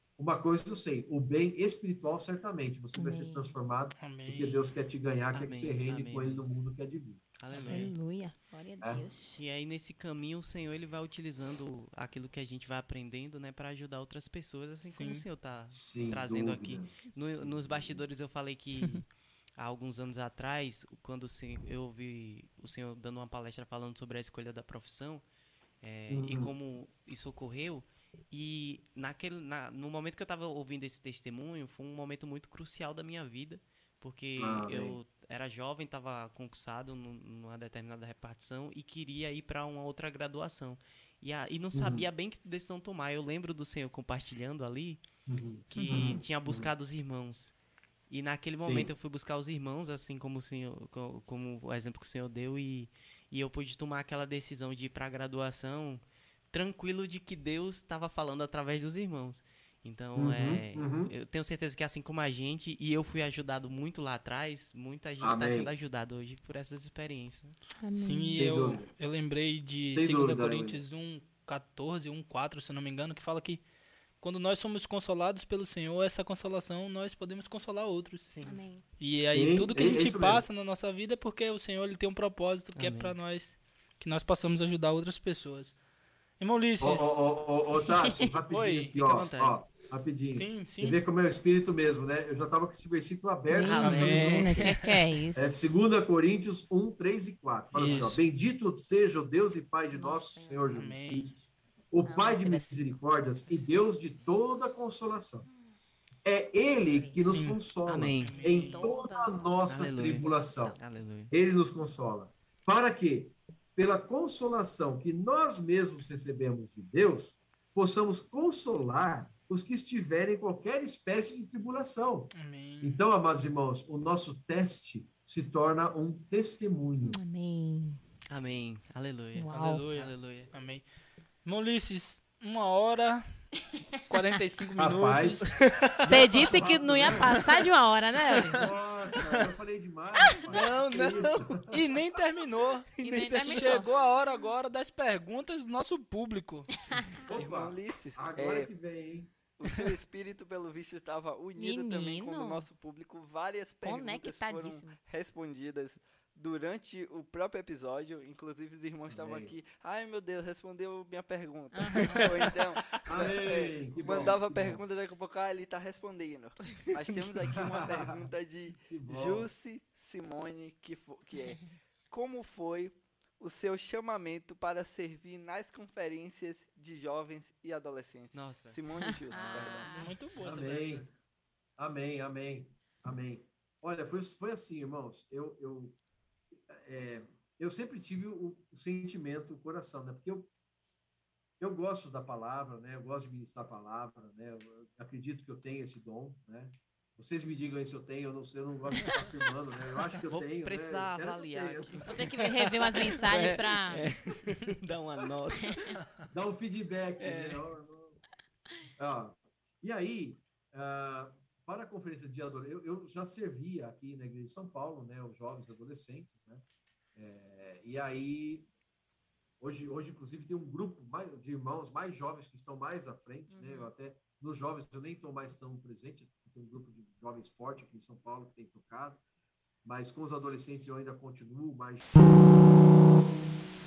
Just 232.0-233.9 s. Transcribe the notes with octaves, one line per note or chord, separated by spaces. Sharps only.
D#3 F#3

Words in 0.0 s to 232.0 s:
uma coisa eu sei, o bem espiritual, certamente, você vai ser Amém. transformado, Amém. porque Deus quer te ganhar, quer que Amém, você reine amém. com ele no mundo que é de vir. Aleluia. Glória a É. Deus. E aí nesse caminho o Senhor ele vai utilizando aquilo que a gente vai aprendendo, né, para ajudar outras pessoas, assim como o Sim. Senhor tá Sem trazendo dúvida. aqui. No- nos bastidores eu falei que há alguns anos atrás, quando eu ouvi o Senhor dando uma palestra falando sobre a escolha da profissão é, e Uhum. como isso ocorreu, e naquele, na- no momento que eu estava ouvindo esse testemunho, foi um momento muito crucial da minha vida, porque Amém. eu era jovem, estava concursado num- numa determinada repartição e queria ir para uma outra graduação. E, a, e não sabia bem que decisão tomar. Eu lembro do senhor compartilhando ali que tinha buscado os irmãos. E naquele Sim. momento eu fui buscar os irmãos, assim como o senhor, co- como o exemplo que o senhor deu, e, e eu pude tomar aquela decisão de ir para a graduação tranquilo de que Deus estava falando através dos irmãos. Então, Uhum, é, uhum. eu tenho certeza que assim como a gente, e eu fui ajudado muito lá atrás, muita gente está sendo ajudado hoje por essas experiências. Amém. Sim, e Sem eu, dúvida. eu lembrei de Sem 2 dúvida, Coríntios 1, 14, 1, 4, se eu não me engano, que fala que quando nós somos consolados pelo Senhor, essa consolação nós podemos consolar outros. Sim. Amém. E aí Sim, tudo que é- a é gente passa na nossa vida é porque o Senhor ele tem um propósito que é Amém. pra nós, que nós possamos ajudar outras pessoas. Irmão Ulisses, Ô, ô, ô, ô, ô, Tássio, rapidinho Oi, aqui, ó, ó, rapidinho. sim, Você sim. vê como é o espírito mesmo, né? Eu já estava com esse versículo aberto. Amém. Menino, o que, que é isso? É 2 Coríntios 1, 3 e 4. Fala assim, ó, Isso. Bendito seja o Deus e Pai de Nossa, nosso Senhor Jesus Amém. Cristo, o Amo Pai de misericórdias e Deus de toda consolação. É Ele que nos Sim. consola Amém. em toda a nossa Aleluia. tribulação. Aleluia. Ele nos consola. Para que, pela consolação que nós mesmos recebemos de Deus, possamos consolar os que estiverem em qualquer espécie de tribulação. Amém. Então, amados irmãos, o nosso teste se torna um testemunho. Amém. Amém. Aleluia. Uau. Aleluia. Aleluia. Amém. Irmão Ulisses, uma hora 45 minutos. Rapaz, Você disse que não ia passar de uma hora, né, nossa, eu falei demais. rapaz. Não, não. E nem terminou. E nem terminou. Chegou a hora agora das perguntas do nosso público. Irmão Opa, Ulisses, agora é, que vem, hein? o seu espírito, pelo visto, estava unido também com o Menino. nosso público. Várias perguntas foram respondidas durante o próprio episódio. Inclusive, os irmãos estavam aqui. Ai, meu Deus, respondeu minha pergunta. Ou então, Amém. Que bom, mandava a bom, pergunta, daqui a pouco, ah, ele tá respondendo. Mas temos aqui uma pergunta de. Jusce Simone, que, que é: Como foi o seu chamamento para servir nas conferências de jovens e adolescentes? Nossa. Simone Jusce, perdão. Ah, Muito boa essa Amém. pergunta. Amém, amém, amém. Olha, foi, foi assim, irmãos. Eu, eu, é, eu sempre tive o, o sentimento, o coração, né? Porque eu, eu gosto da palavra, né? Eu gosto de ministrar a palavra, né? Eu, eu acredito que eu tenho esse dom, né? Vocês me digam aí se eu tenho, eu não sei, eu não gosto de ficar afirmando, né? Eu acho que eu Vou tenho. precisar né? Eu que eu avaliar tenha. aqui. Vou ter que rever umas mensagens É, pra. Dá uma nota. Dá um feedback. É. né? Ó, ó. e aí, ah, para a conferência de adolescentes, eu, eu já servia aqui na Igreja de São Paulo, né, os jovens adolescentes, né? É, e aí, hoje, hoje, inclusive, tem um grupo mais, de irmãos mais jovens que estão mais à frente, né? Eu até, nos jovens, eu nem estou mais tão presente, tem um grupo de jovens forte aqui em São Paulo que tem tocado, mas com os adolescentes eu ainda continuo mais